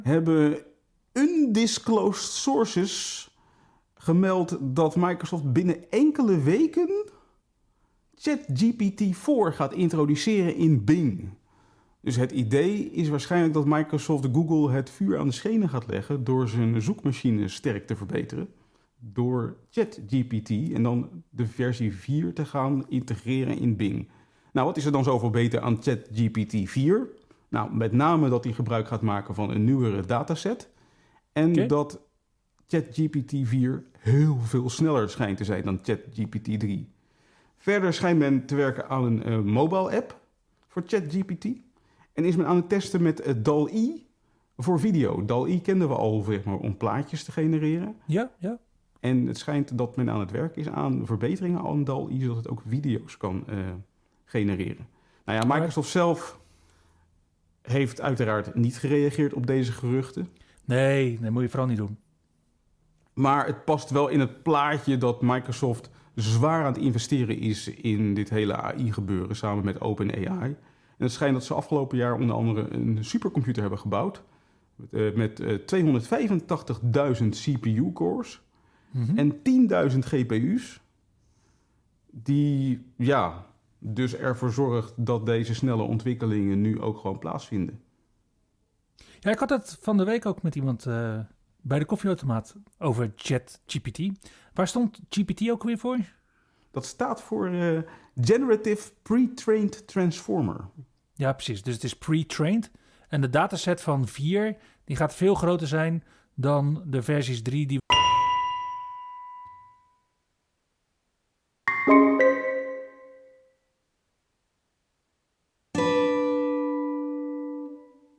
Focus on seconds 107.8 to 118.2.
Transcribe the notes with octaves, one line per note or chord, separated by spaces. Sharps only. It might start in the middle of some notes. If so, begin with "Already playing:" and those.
B5 F7
C#6 A#6 C7
C#4 G#4 D#5 C6 C#7
C5 B6
D4 B4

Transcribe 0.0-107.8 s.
hebben undisclosed sources gemeld dat Microsoft binnen enkele weken ChatGPT-4 gaat introduceren in Bing. Dus het idee is waarschijnlijk dat Microsoft Google het vuur aan de schenen gaat leggen door zijn zoekmachine sterk te verbeteren. Door ChatGPT en dan de versie 4 te gaan integreren in Bing. Nou, wat is er dan zoveel beter aan ChatGPT 4? Nou, met name dat hij gebruik gaat maken van een nieuwere dataset. En dat ChatGPT 4 heel veel sneller schijnt te zijn dan ChatGPT 3. Verder schijnt men te werken aan een eh, mobile app voor ChatGPT. En is men aan het testen met uh, DAL-E voor video. DAL-E kenden we al zeg maar, om plaatjes te genereren. Ja, ja. En het schijnt dat men aan het werk is aan verbeteringen aan DAL-E, zodat het ook video's kan eh, genereren. Nou ja, Microsoft zelf heeft uiteraard niet gereageerd op deze geruchten. Nee, dat moet je vooral niet doen. Maar het past wel in het plaatje dat Microsoft zwaar aan het investeren is in dit hele AI-gebeuren samen met OpenAI. En het schijnt dat ze afgelopen jaar onder andere een supercomputer hebben gebouwd. Met, eh, met eh, 285.000 CPU-cores Mhm. en 10.000 GPU's. Die ja, dus ervoor zorgt dat deze snelle ontwikkelingen nu ook gewoon plaatsvinden. Ja, ik had het van de week ook met iemand eh, bij de koffieautomaat over ChatGPT. Waar stond GPT ook weer voor? Dat staat voor eh, Generative Pre-trained Transformer. Ja, precies. Dus het is pre-trained. En de dataset van 4 die gaat veel groter zijn dan de versies 3 die